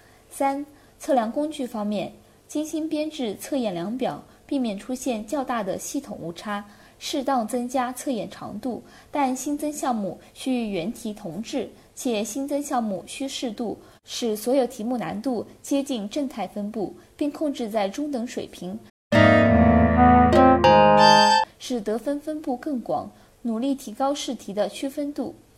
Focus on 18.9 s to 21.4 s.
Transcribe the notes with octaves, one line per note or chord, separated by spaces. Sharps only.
F2 G#2 A#3 D#4 D5 E5
E2 A2
B3
C4 F4 C#5 D#5
D#3 G#3 C5 G#5 A#5
A5 G6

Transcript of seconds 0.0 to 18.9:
三、测量工具方面，精心编制测验量表，避免出现较大的系统误差，适当增加测验长度，但新增项目需与原题同质。且新增项目需适度，使所有题目难度接近正态分布，并控制在中等水平，